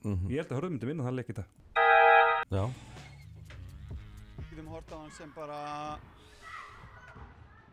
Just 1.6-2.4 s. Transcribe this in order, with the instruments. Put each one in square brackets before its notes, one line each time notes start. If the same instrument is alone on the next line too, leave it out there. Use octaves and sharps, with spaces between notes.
[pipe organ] A#4 E5 G5 G#5 D#6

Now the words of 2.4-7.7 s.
Já, getum hort á hann sem bara